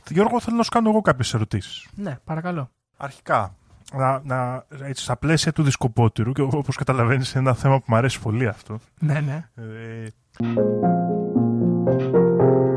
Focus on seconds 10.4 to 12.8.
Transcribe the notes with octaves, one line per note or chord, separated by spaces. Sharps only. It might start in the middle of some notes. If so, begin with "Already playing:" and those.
Already playing: A#2
G#3 C5
F3 F5
G#3
A#2
F3
C3 C5
F3 A#4
C3 G#4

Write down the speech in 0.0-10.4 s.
Γιώργο, θέλω να σου κάνω εγώ κάποιες ερωτήσεις. Ναι, παρακαλώ. Αρχικά, να, να, έτσι, στα πλαίσια του δισκοπότηρου, και όπως καταλαβαίνεις, είναι ένα θέμα που μου αρέσει πολύ αυτό. Ναι, ναι. Ε,